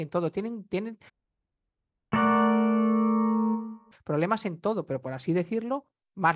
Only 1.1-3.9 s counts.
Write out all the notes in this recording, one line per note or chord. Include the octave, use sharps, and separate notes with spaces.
A3 A4 A#4 D5 F#5